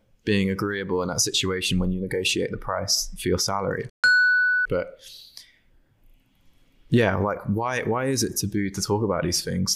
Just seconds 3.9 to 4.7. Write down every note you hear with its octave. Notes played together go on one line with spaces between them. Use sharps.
F#6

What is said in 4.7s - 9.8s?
But yeah, like why why is it taboo to talk about these things?